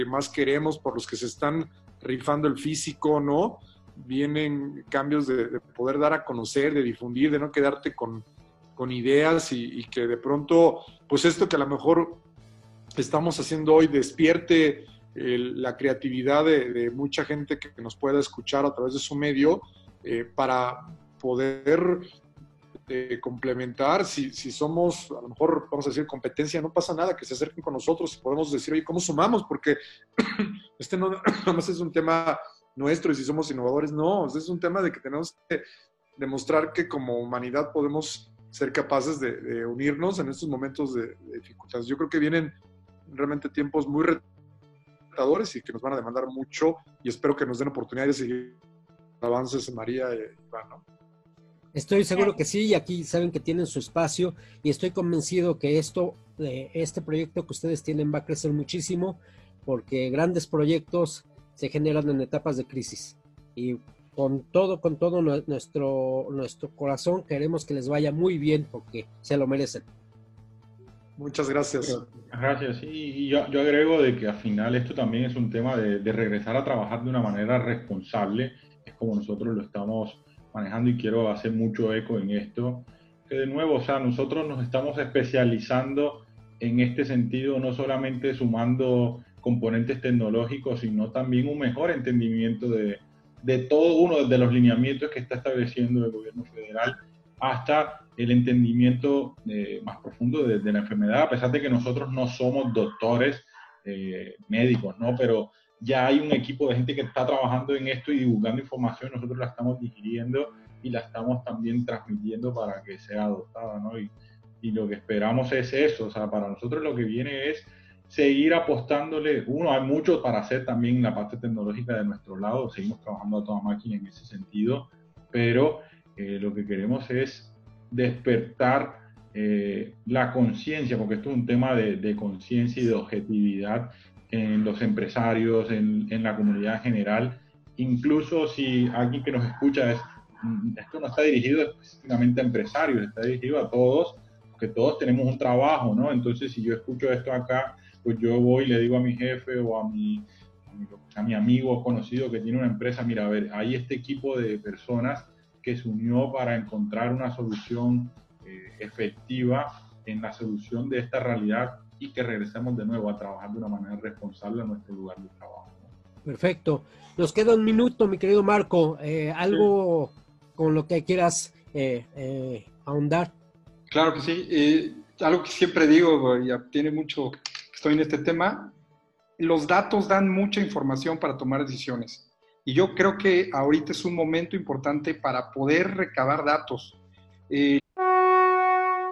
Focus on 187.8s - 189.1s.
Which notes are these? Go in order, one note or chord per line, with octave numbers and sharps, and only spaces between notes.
F#4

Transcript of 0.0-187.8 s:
más queremos, por los que se están rifando el físico, ¿no? Vienen cambios de, poder dar a conocer, de difundir, de no quedarte con, ideas y, que de pronto, pues esto que a lo mejor estamos haciendo hoy despierte la creatividad de, mucha gente que nos pueda escuchar a través de su medio eh, para poder eh, complementar, si, si, somos, a lo mejor vamos a decir competencia, no pasa nada, que se acerquen con nosotros y podemos decir, oye, ¿cómo sumamos? Porque este no es un tema nuestro y si somos innovadores, no, es un tema de que tenemos que demostrar que como humanidad podemos ser capaces de, unirnos en estos momentos de, de, dificultades. Yo creo que vienen realmente tiempos muy y que nos van a demandar mucho y espero que nos den oportunidad de seguir avances María y Iván, Estoy seguro que sí, y aquí saben que tienen su espacio y estoy convencido que esto, este proyecto que ustedes tienen va a crecer muchísimo porque grandes proyectos se generan en etapas de crisis y con todo, con todo nuestro, nuestro corazón queremos que les vaya muy bien porque se lo merecen. Muchas gracias. Gracias. Y yo, yo, agrego de que al final esto también es un tema de, de, regresar a trabajar de una manera responsable, es como nosotros lo estamos manejando y quiero hacer mucho eco en esto. Que de nuevo, o sea, nosotros nos estamos especializando en este sentido, no solamente sumando componentes tecnológicos, sino también un mejor entendimiento de, de todo uno de los lineamientos que está estableciendo el gobierno federal hasta el entendimiento eh, más profundo de, la enfermedad, a pesar de que nosotros no somos doctores eh, médicos, ¿no? Pero ya hay un equipo de gente que está trabajando en esto y divulgando información, nosotros la estamos digiriendo y la estamos también transmitiendo para que sea adoptada, ¿no? Y, lo que esperamos es eso, o sea, para nosotros lo que viene es seguir apostándole, uno, hay mucho para hacer también la parte tecnológica de nuestro lado, seguimos trabajando a toda máquina en ese sentido, pero eh, lo que queremos es despertar eh, la conciencia, porque esto es un tema de, conciencia y de objetividad en los empresarios, en, la comunidad general, incluso si alguien que nos escucha es, mm, esto no está dirigido específicamente a empresarios, está dirigido a todos, porque todos tenemos un trabajo, ¿no? Entonces, si yo escucho esto acá, pues yo voy y le digo a mi jefe o a mi, a mi amigo conocido que tiene una empresa, mira, a ver, hay este equipo de personas que se unió para encontrar una solución eh, efectiva en la solución de esta realidad y que regresemos de nuevo a trabajar de una manera responsable a nuestro lugar de trabajo. Perfecto. Nos queda un minuto, mi querido Marco. Eh, ¿Algo con lo que quieras eh, ahondar? Claro que sí. algo que siempre digo, y tiene mucho, estoy en este tema, los datos dan mucha información para tomar decisiones. Y yo creo que ahorita es un momento importante para poder recabar datos. Eh,